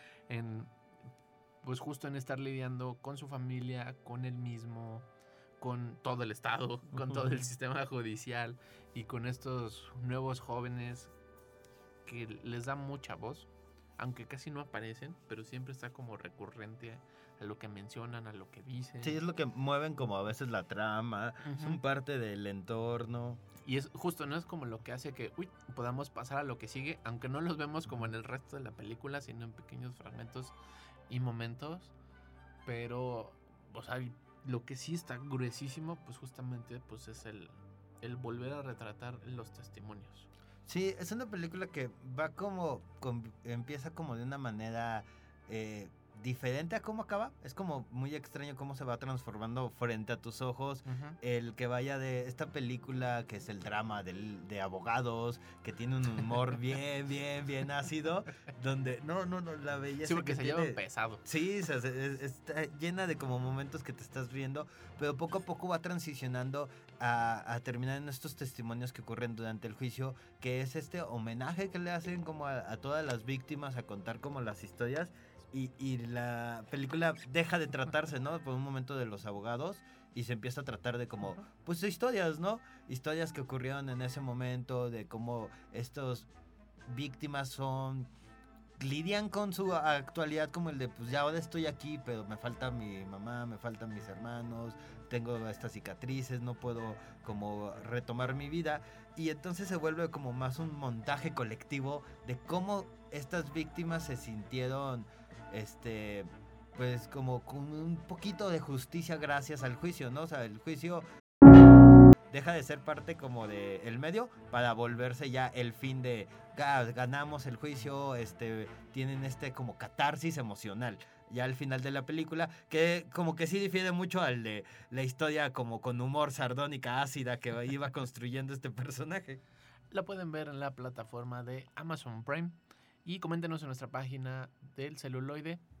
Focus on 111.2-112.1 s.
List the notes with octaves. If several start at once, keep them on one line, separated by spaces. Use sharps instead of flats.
B1 B2 F#3 C#4